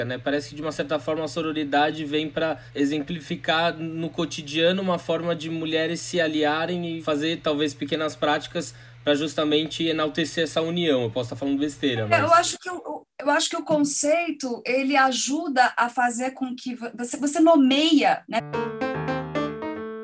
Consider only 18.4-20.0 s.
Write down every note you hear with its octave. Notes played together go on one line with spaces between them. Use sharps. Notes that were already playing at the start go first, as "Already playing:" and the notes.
Already playing: D3
A3 A#3
C4
D#2
C4
A3 D4
D#4
A3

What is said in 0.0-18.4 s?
né? Parece que de uma certa forma a sororidade vem para exemplificar no cotidiano uma forma de mulheres se aliarem e fazer talvez pequenas práticas para justamente enaltecer essa união. Eu posso estar falando besteira, mas Eu acho que o, Eu acho que o conceito ele ajuda a fazer com que você, você nomeia, né?